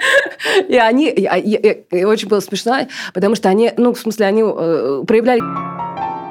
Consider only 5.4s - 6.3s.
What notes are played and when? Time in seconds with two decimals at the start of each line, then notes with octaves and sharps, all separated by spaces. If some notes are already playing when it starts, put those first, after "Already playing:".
Already playing: C#3 F3 C#4 E4 D6 E6
5.56 C#6
5.79 A#5
5.97 G5
6.01 A5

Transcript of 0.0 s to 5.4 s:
И они, и очень было смешно, потому что они, ну, в смысле, они э, проявляли